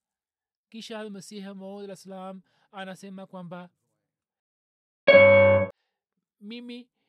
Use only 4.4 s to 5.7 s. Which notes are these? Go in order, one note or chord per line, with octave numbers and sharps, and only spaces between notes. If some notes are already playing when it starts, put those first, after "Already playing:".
G2 C#5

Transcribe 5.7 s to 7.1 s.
mimi